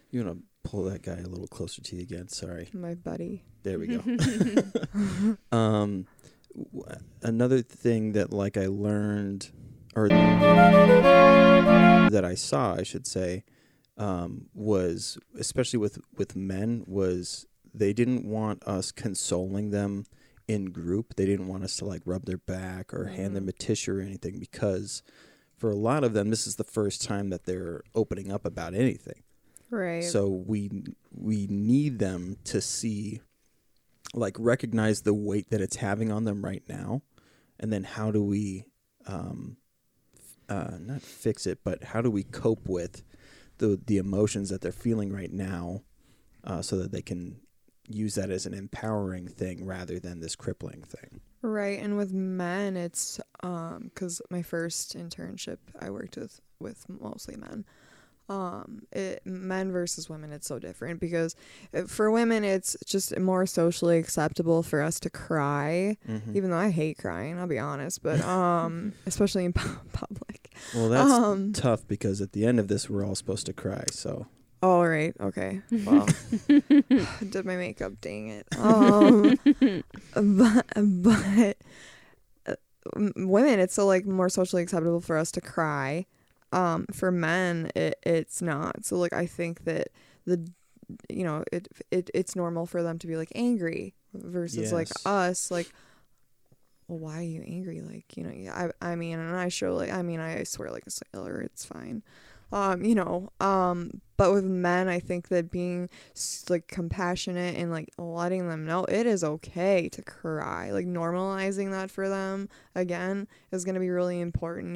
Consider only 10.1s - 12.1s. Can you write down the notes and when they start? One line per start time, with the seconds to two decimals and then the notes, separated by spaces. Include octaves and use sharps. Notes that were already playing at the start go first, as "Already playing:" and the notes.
Already playing: A2 F3 G#3 D4
10.40 F3 G#3 D4 D5
10.56 F5
10.72 D5
10.87 B4
11.03 F3 A3 C#4 F4 C#5
11.65 F3 A3 C#4 F4 D5
11.81 F5